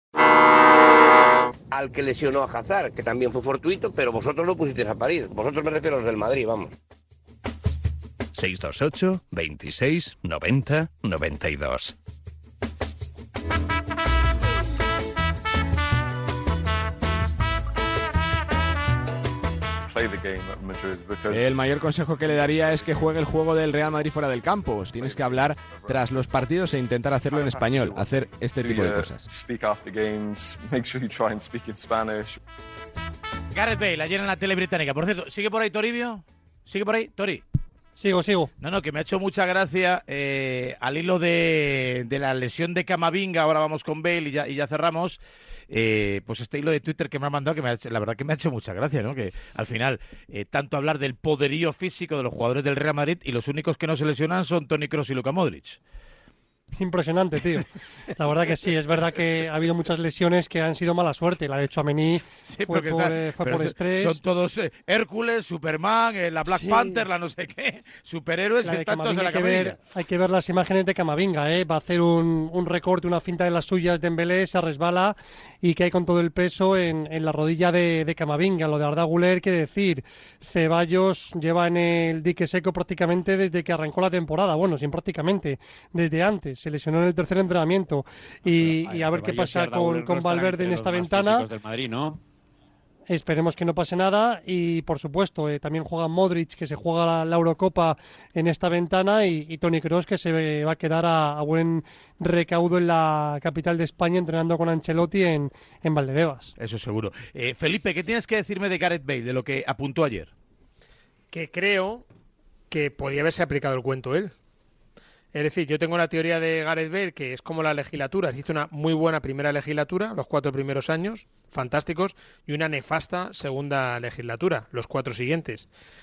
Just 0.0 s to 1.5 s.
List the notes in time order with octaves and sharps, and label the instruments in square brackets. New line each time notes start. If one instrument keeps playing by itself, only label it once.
[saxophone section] D#2 B2 D#3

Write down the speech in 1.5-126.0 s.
al que lesionó a Hazard, que también fue fortuito, pero vosotros lo pusisteis a parir. Vosotros me refiero a los del Madrid, vamos. 628 26 90 92. El mayor consejo que le daría es que juegue el juego del Real Madrid fuera del campo. Tienes que hablar tras los partidos e intentar hacerlo en español, hacer este tipo de cosas. Gareth Bale, ayer en la tele británica. Por cierto, ¿sigue por ahí Toribio? ¿Sigue por ahí? Tori. Sigo, sigo. No, no, que me ha hecho mucha gracia eh, al hilo de, de, la lesión de Camavinga. Ahora vamos con Bale y ya, y ya cerramos. Eh, pues este hilo de Twitter que me ha mandado, que me ha hecho, la verdad que me ha hecho mucha gracia, ¿no? Que al final, eh, tanto hablar del poderío físico de los jugadores del Real Madrid y los únicos que no se lesionan son Tony Cross y Luka Modric. Impresionante, tío. La verdad que sí, es verdad que ha habido muchas lesiones que han sido mala suerte. La de Chouameni sí, fue, por, está, eh, fue por estrés. Son todos eh, Hércules, Superman, eh, la Black sí. Panther, la no sé qué, superhéroes que están todos en la hay que, ver, hay que ver las imágenes de Camavinga, ¿eh? Va a hacer un, un recorte, una cinta de las suyas de Embelé, se resbala y cae con todo el peso en, en la rodilla de, de, Camavinga. Lo de Arda Guler, que decir, Ceballos lleva en el dique seco prácticamente desde que arrancó la temporada. Bueno, sin prácticamente, desde antes se lesionó en el tercer entrenamiento y, y a ver qué pasa con, con Valverde en esta ventana. Del Madrid, ¿no? Esperemos que no pase nada y por supuesto eh, también juega Modric que se juega la, la Eurocopa en esta ventana y, y Tony Kroos que se va a quedar a, a, buen recaudo en la capital de España entrenando con Ancelotti en, en Valdebebas. Eso seguro. Eh, Felipe, ¿qué tienes que decirme de Gareth Bale, de lo que apuntó ayer? Que creo que podía haberse aplicado el cuento él. Es decir, yo tengo la teoría de Gareth Bale, que es como la legislatura. Hizo una muy buena primera legislatura, los cuatro primeros años, fantásticos, y una nefasta segunda legislatura, los cuatro siguientes.